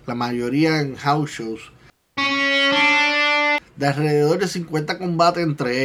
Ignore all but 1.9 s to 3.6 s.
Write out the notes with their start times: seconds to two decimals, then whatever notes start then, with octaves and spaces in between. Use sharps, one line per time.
2.18 C#4
2.72 D4